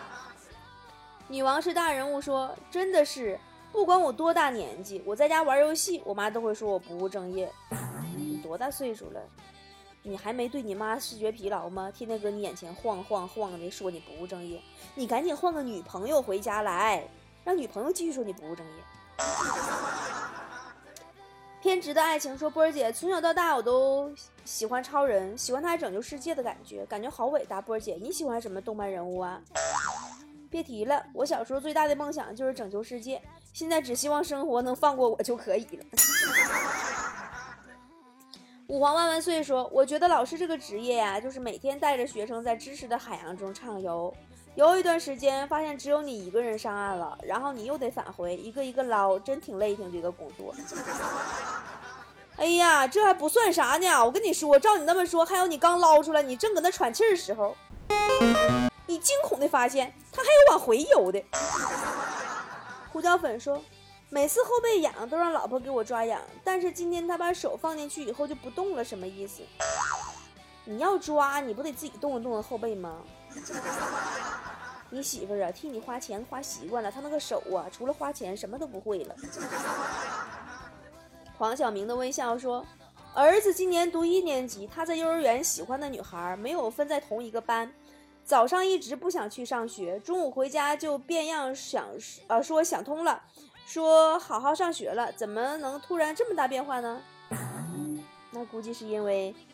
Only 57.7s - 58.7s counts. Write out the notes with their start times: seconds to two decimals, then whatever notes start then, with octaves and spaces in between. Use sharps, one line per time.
57.90 G#4
58.09 C5
58.21 A#3
58.35 D#5
58.48 B2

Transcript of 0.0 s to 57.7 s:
女王是大人物，说真的是，不管我多大年纪，我在家玩游戏，我妈都会说我不务正业。你多大岁数了？你还没对你妈视觉疲劳吗？天天搁你眼前晃晃晃的，说你不务正业。你赶紧换个女朋友回家来，让女朋友继续说你不务正业。偏执的爱情说波儿姐从小到大我都喜欢超人，喜欢他拯救世界的感觉，感觉好伟大。波儿姐你喜欢什么动漫人物啊？别提了，我小时候最大的梦想就是拯救世界，现在只希望生活能放过我就可以了。五皇万万岁说：“我觉得老师这个职业呀，就是每天带着学生在知识的海洋中畅游，游一段时间，发现只有你一个人上岸了，然后你又得返回，一个一个捞，真挺累挺的一个工作。哎呀，这还不算啥呢，我跟你说，照你那么说，还有你刚捞出来，你正搁那喘气儿时候。”